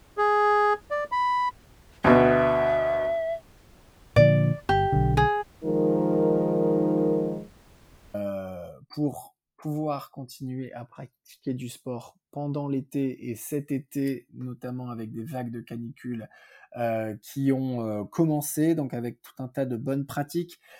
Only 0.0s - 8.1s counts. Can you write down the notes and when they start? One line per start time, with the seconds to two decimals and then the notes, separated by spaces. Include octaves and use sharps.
0.18 G#4
0.91 D5
1.12 B5
2.04 D2 B2 E5
4.16 A#2 D3 F3 D5
4.69 G1 G4
4.92 B1 D3
5.17 G#4
5.64 D#3 F3 G#3 D#4 A#4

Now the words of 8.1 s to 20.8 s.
pour pouvoir continuer à pratiquer du sport pendant l'été et cet été, notamment avec des vagues de canicule euh, qui ont euh, commencé, donc avec tout un tas de bonnes pratiques